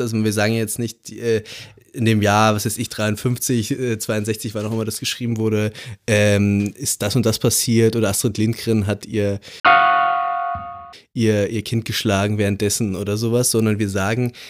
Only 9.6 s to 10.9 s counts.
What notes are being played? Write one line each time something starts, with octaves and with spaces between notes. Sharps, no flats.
F5 F#5 C#6 D#6 F6 F#6